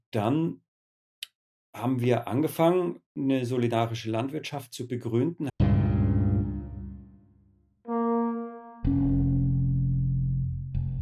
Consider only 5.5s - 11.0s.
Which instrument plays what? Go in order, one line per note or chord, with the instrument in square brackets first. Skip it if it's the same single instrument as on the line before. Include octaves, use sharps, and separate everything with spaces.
[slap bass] C#2 G2 A#2 C#3
[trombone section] A#3
[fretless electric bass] F1 C#4
F1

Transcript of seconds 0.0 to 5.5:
dann haben wir angefangen, eine solidarische Landwirtschaft zu begründen,